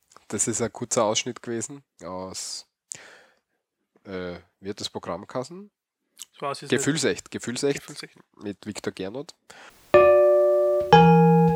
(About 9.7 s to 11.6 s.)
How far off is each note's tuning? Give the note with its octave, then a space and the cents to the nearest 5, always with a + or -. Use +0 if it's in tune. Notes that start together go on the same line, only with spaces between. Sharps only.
F#4 -30 D5 +0
E3 +35 A#4 +0 G#5 -5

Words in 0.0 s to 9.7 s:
das ist ein kurzer Ausschnitt gewesen aus äh, hat das Programm kassen? So Gefühlsecht, Gefühlsecht, Gefühlsecht. mit Viktor Gernot.